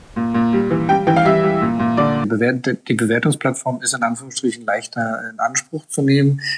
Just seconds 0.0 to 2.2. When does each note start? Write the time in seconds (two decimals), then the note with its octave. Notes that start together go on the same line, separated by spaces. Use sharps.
0.16 A#2
0.34 A#2
0.53 G3
0.70 E3
0.89 G3 G5
1.07 E3 G5
1.16 F5
1.25 G3 E5
1.43 G3
1.61 A#2
1.79 A#2
1.97 D3 D5